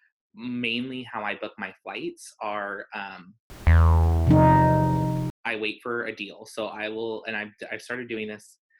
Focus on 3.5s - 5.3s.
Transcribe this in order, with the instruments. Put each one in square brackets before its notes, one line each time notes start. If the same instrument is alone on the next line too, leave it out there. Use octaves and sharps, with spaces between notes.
[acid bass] E2
[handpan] C3 F3 D#4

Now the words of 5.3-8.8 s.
I wait for a deal. So I will, and I've, I've started doing this